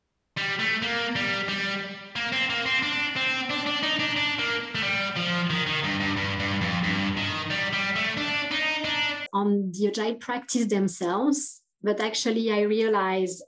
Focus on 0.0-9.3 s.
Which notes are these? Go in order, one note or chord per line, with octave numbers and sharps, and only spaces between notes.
G3
A3
A#3
G3
G3
A#3
C4
A#3
C4
D4
C4
D4
D4
D#4
D4
D4
A#3
A3
G3
F3
D#3
D#3
G2
G2
G2
G2
F2
G2
D#3
G3
G3
A3
D4
D#4
D4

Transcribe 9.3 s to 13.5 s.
on the agile practice themselves but actually, I realized,